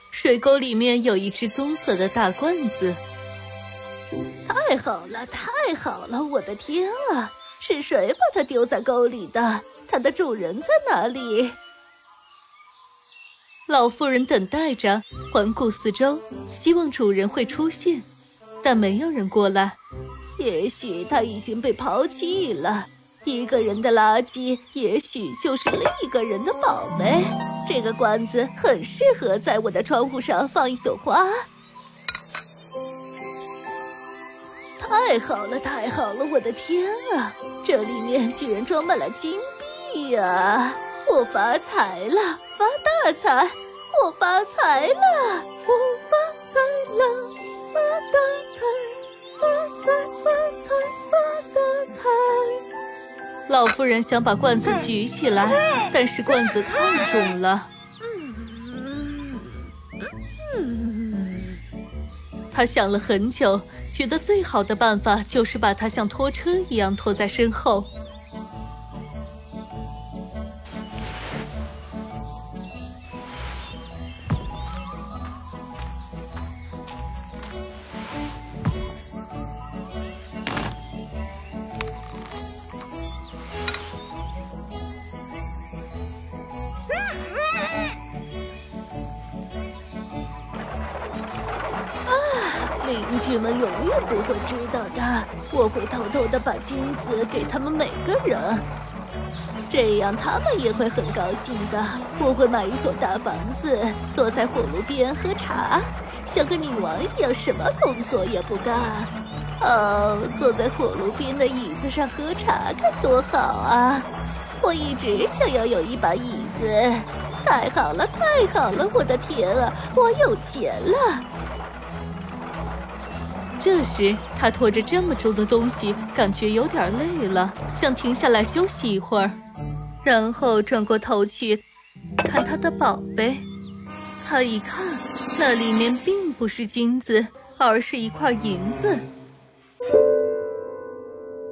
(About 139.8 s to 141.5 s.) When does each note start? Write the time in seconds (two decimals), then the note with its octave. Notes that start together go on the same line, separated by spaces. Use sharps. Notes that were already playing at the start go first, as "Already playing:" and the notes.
Already playing: B4
139.89 D5
139.93 A4 C5